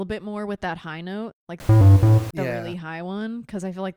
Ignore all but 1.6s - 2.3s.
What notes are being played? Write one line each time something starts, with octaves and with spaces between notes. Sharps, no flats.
A2
G2
A2